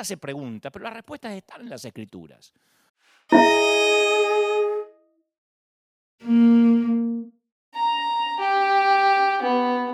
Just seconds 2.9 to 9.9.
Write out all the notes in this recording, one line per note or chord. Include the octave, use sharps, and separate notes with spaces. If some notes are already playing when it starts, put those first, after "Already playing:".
E4 G#4 D#5 E5
A#3
A#5
G4
B3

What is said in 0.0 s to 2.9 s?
hace preguntas, pero las respuestas están en las Escrituras.